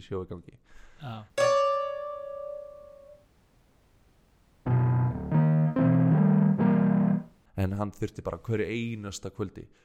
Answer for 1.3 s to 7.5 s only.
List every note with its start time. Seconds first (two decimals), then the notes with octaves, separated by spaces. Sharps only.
1.38 C#5 D5
4.66 F#1 B2
5.10 D1
5.31 D#3 A#3
5.76 B2 E3 C4
6.10 D#3 F#3 G3 A3
6.57 B2 E3 G3 A#3